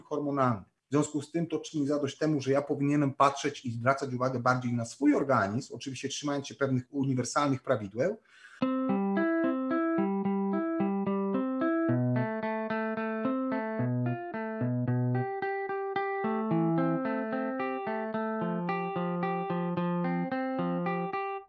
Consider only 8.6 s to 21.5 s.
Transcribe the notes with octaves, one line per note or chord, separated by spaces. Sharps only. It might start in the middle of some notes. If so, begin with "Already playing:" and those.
C4
G3
E4
C4
E4
G3
G3
E4
G3
G3
C4
E4
B2
A3
A3
A3
A3
C4
A3
B2
F4
A3
B2
B2
G4
G4
G4
G4
A3
E3
C4
A3
C4
G4
A3
A3
F3
G4
F3
G4
F3
F3
C4
C4
F3
G4
G4